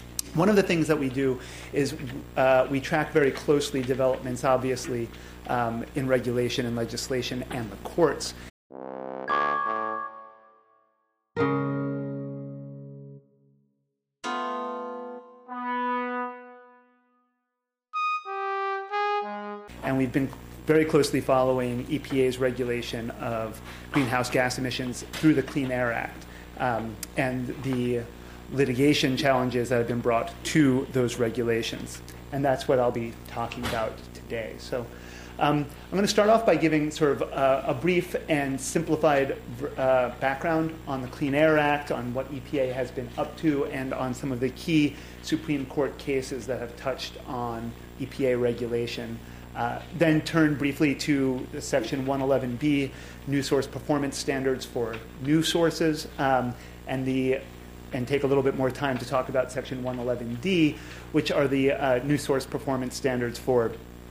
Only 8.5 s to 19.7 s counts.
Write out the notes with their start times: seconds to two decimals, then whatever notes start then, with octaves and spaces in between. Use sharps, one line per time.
8.71 C2
9.28 D2 C#6 D6 G#6
9.66 A2
11.36 C#3 G#3 A#4
14.24 A3 B3 F4
15.49 B3
17.94 D#6
18.28 G4
18.91 G#4
19.24 G#3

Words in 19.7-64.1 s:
and we've been very closely following EPA's regulation of greenhouse gas emissions through the Clean Air Act um, and the litigation challenges that have been brought to those regulations. And that's what I'll be talking about today. So um, I'm going to start off by giving sort of a, a brief and simplified uh, background on the Clean Air Act, on what EPA has been up to, and on some of the key Supreme Court cases that have touched on EPA regulation. Uh, then turn briefly to Section 111B, new source performance standards for new sources, um, and the and take a little bit more time to talk about Section 111D, which are the uh, new source performance standards for